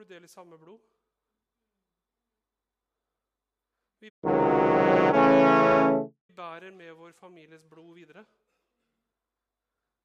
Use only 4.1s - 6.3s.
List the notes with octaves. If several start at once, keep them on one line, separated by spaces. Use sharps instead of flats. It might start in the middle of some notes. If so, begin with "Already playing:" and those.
C#2 C3 D#3 F#3
C#3 E3 A3 C#4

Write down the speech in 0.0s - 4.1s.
du del i samme blod. Vi